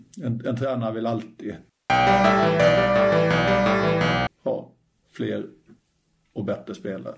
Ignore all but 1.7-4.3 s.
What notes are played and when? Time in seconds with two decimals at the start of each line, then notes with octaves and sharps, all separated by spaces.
1.90 B1 G5
2.07 G3
2.24 A2 E5
2.43 E3
2.60 B1 D5
2.77 G3
2.95 A2
3.12 E3
3.30 B1
3.47 G3
3.66 A2
3.83 E3
4.01 B1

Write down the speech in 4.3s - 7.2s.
ha fler och bättre spelare.